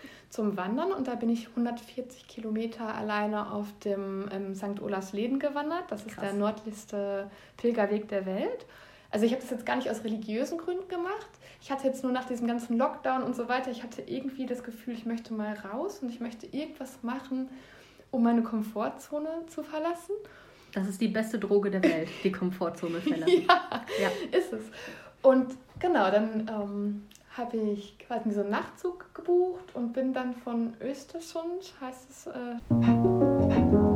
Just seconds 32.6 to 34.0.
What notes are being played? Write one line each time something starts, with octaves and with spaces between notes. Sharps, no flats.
A#2
A#3
F#4
C#4
F#1
E2
G#3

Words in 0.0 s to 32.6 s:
zum Wandern und da bin ich 140 Kilometer alleine auf dem ähm, St. Olafs Leden gewandert. Das ist Krass. der nördlichste Pilgerweg der Welt. Also ich habe das jetzt gar nicht aus religiösen Gründen gemacht. Ich hatte jetzt nur nach diesem ganzen Lockdown und so weiter, ich hatte irgendwie das Gefühl, ich möchte mal raus und ich möchte irgendwas machen, um meine Komfortzone zu verlassen. Das ist die beste Droge der Welt, die Komfortzone verlassen. ja, ja, ist es. Und genau, dann ähm, habe ich quasi so einen Nachtzug gebucht und bin dann von Östersund, heißt es, äh,